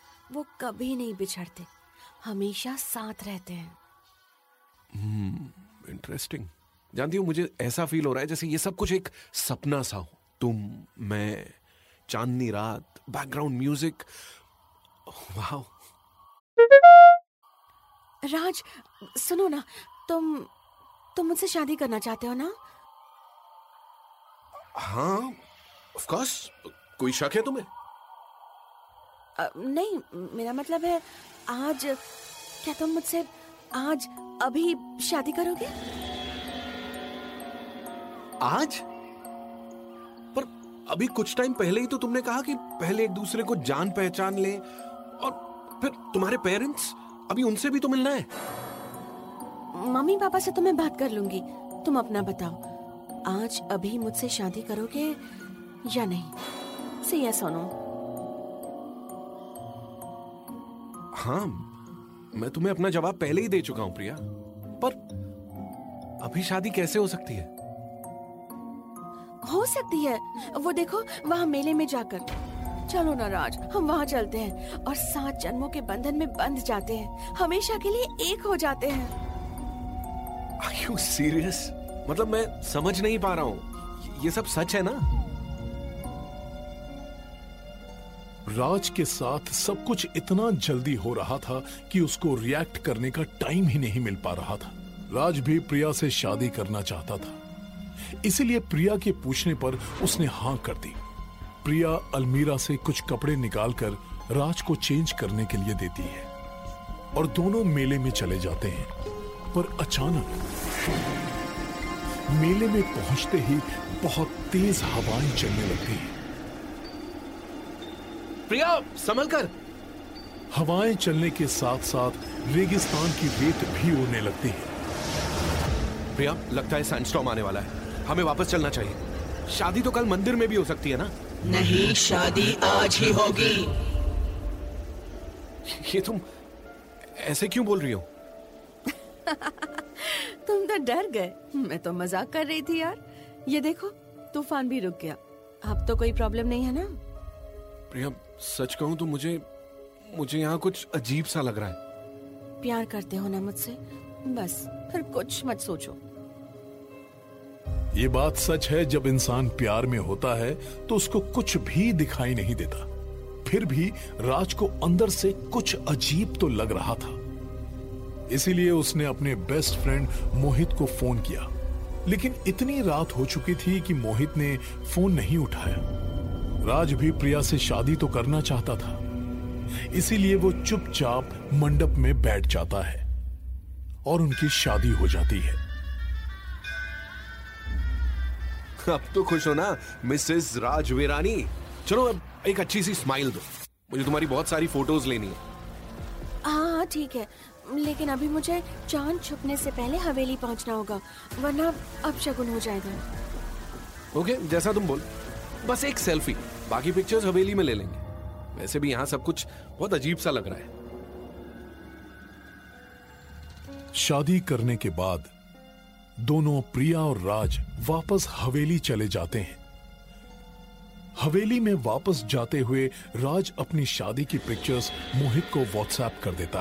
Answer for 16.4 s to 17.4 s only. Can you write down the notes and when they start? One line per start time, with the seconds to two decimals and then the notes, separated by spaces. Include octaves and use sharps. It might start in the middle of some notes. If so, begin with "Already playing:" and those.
16.58 A#4
16.71 C#5
16.83 F5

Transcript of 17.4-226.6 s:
राज सुनो ना तुम तुम मुझसे शादी करना चाहते हो ना? हाँ ऑफ़ कोर्स कोई शक है तुम्हें? अ, नहीं मेरा मतलब है आज क्या तुम मुझसे आज अभी शादी करोगे? आज? पर अभी कुछ टाइम पहले ही तो तुमने कहा कि पहले एक दूसरे को जान पहचान ले और फिर तुम्हारे पेरेंट्स अभी उनसे भी तो मिलना है। मम्मी पापा से तो मैं बात कर लूँगी। तुम अपना बताओ आज अभी मुझसे शादी करोगे या नहीं? से यस और नो हाँ मैं तुम्हें अपना जवाब पहले ही दे चुका हूँ प्रिया। पर अभी शादी कैसे हो सकती है? हो सकती है। वो देखो वहाँ मेले में जाकर। चलो ना राज हम वहाँ चलते हैं और सात जन्मों के बंधन में बंध जाते हैं। हमेशा के लिए एक हो जाते हैं। Are you serious? मतलब मैं समझ नहीं पा रहा हूँ। ये सब सच है ना? राज के साथ सब कुछ इतना जल्दी हो रहा था कि उसको रिएक्ट करने का टाइम ही नहीं मिल पा रहा था। राज भी प्रिया से शादी करना चाहता था। इसीलिए प्रिया के पूछने पर उसने हाँ कर दी। प्रिया अलमीरा से कुछ कपड़े निकालकर राज को चेंज करने के लिए देती है और दोनों मेले में चले जाते हैं पर अचानक मेले में पहुँचते ही बहुत तेज हवाएँ चलने लगती हैं। प्रिया संभल कर। हवाएँ चलने के साथ साथ रेगिस्तान की रेत भी उड़ने लगती है। प्रिया लगता है सैंडस्टॉर्म आने वाला है। हमें वापस चलना चाहिए। शादी तो कल मंदिर में भी हो सकती है ना? नहीं शादी आज ही होगी। ये तुम ऐसे क्यों बोल रही हो? तुम तो डर गए। मैं तो मज़ाक कर रही थी यार। ये देखो तूफ़ान भी रुक गया। अब तो कोई प्रॉब्लम नहीं है ना? प्रिया सच कहूँ तो मुझे मुझे यहाँ कुछ अजीब सा लग रहा है। प्यार करते हो ना मुझसे? बस फिर कुछ मत सोचो। ये बात सच है, जब इंसान प्यार में होता है तो उसको कुछ भी दिखाई नहीं देता। फिर भी राज को अंदर से कुछ अजीब तो लग रहा था। इसीलिए उसने अपने बेस्ट फ्रेंड मोहित को फ़ोन किया। लेकिन इतनी रात हो चुकी थी कि मोहित ने फ़ोन नहीं उठाया। राज भी प्रिया से शादी तो करना चाहता था। इसीलिए वो चुपचाप मंडप में बैठ जाता है और उनकी शादी हो जाती है। अब तो खुश हो ना मिसेस राज वीरानी चलो अब एक अच्छी सी स्माइल दो। मुझे तुम्हारी बहुत सारी फ़ोटोज़ लेनी है। हाँ हाँ ठीक है। लेकिन अभी मुझे चाँद छुपने से पहले हवेली पहुँचना होगा वरना अब शगुन हो जाएगा। ओके जैसा तुम बोल। बस एक सेल्फी बाकी पिक्चर्स हवेली में ले लेंगे। वैसे भी यहाँ सब कुछ बहुत अजीब सा लग रहा है। शादी करने के बाद दोनों प्रिया और राज वापस हवेली चले जाते हैं। हवेली में वापस जाते हुए राज अपनी शादी की पिक्चर्स मोहित को व्हाट्सएप कर देता